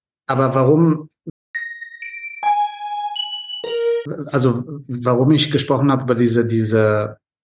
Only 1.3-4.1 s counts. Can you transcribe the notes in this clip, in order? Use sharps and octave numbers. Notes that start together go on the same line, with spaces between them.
A#6
D7
G#5
F#7
A#4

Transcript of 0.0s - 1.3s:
Aber warum,